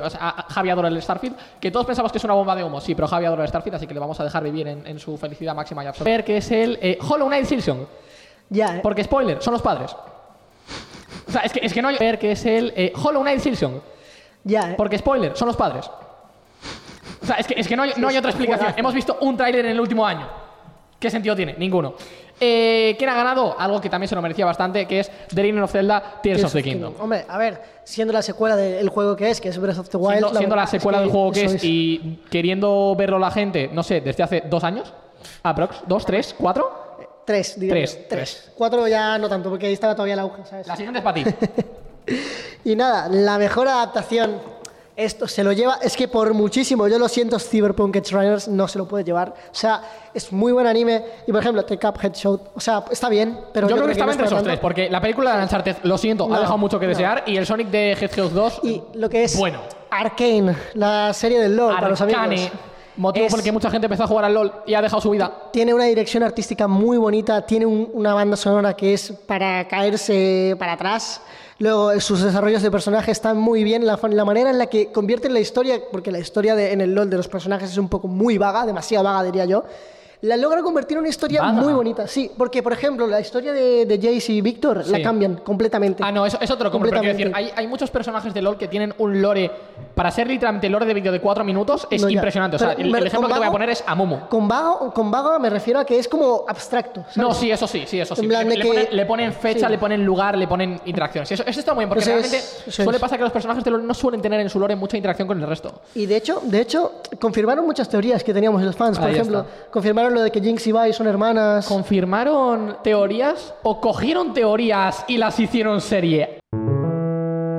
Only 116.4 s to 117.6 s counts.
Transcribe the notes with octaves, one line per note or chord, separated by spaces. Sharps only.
A2
C#3
E3